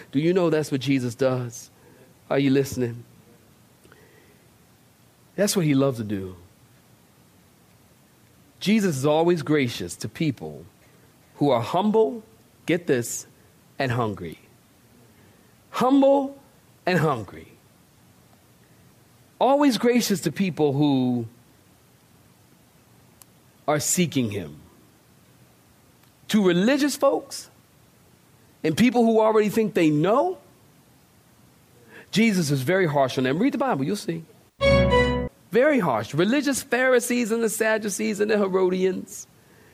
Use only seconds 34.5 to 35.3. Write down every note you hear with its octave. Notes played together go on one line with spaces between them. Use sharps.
C#2 B2 F#3 B3 C#5 C#6
B4 B5